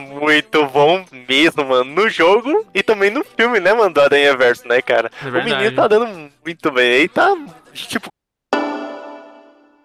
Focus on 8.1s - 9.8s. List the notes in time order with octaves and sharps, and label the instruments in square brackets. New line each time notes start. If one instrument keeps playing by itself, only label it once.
[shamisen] D4 E4